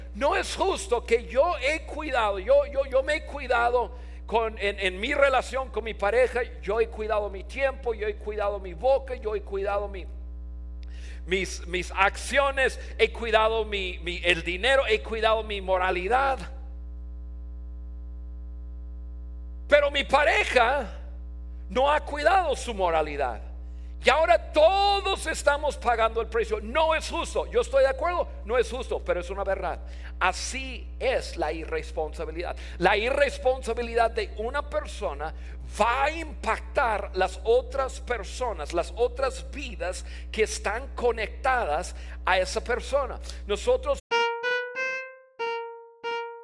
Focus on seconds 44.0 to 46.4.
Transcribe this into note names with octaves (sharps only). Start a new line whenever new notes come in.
A#4
B4
C5
A#4
A#4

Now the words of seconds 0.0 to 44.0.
no es justo que yo he cuidado, yo, yo, yo me he cuidado con, en, mi relación con mi pareja, yo he cuidado mi tiempo, yo he cuidado mi boca, yo he cuidado mi, mis, mis acciones, he cuidado mi, mi, el dinero, he cuidado mi moralidad. Pero mi pareja no ha cuidado su moralidad. Y ahora todos estamos pagando el precio. No es justo. Yo estoy de acuerdo. No es justo, pero es una verdad. Así es la irresponsabilidad. La irresponsabilidad de una persona va a impactar las otras personas, las otras vidas que están conectadas a esa persona. Nosotros